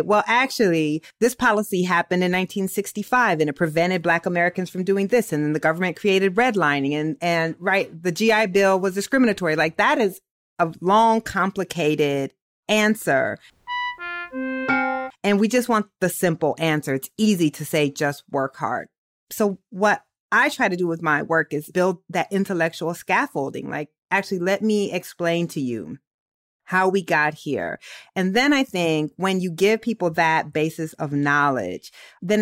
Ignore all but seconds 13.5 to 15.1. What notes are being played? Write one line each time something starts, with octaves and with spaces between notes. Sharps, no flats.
B5
F4
C4 C5
C4 G#5 F6 C#7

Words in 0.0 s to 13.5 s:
well, actually, this policy happened in 1965 and it prevented Black Americans from doing this. And then the government created redlining and, and right, the GI Bill was discriminatory. Like that is a long, complicated answer.